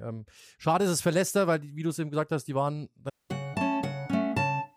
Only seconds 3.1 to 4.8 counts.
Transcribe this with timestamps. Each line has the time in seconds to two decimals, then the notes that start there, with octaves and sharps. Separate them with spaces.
3.30 C#3 F#5
3.57 A3 C#4 A5
3.83 C#3 F#5
4.10 A3 C#4
4.36 C#3 A5